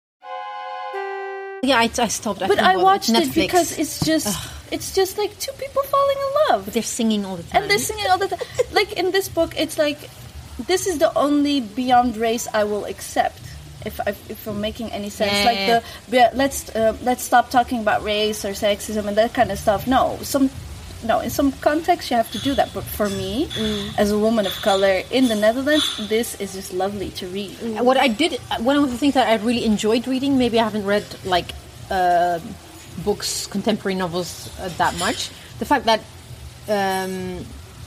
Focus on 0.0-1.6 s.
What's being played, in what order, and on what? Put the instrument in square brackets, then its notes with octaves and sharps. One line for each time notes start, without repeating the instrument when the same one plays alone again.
[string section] C5 F#5 G#5
[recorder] G4